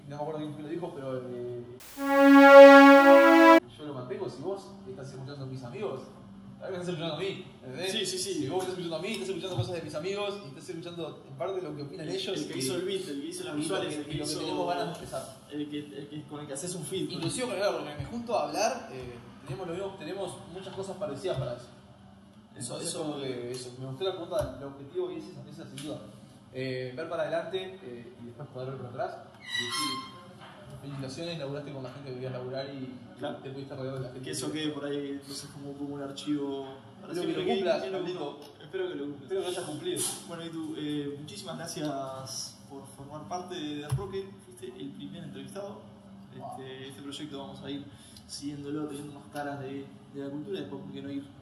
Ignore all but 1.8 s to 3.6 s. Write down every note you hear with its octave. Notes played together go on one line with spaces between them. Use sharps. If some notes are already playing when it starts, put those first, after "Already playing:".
C#4
E4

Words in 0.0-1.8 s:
No me acuerdo quién lo dijo, pero eh,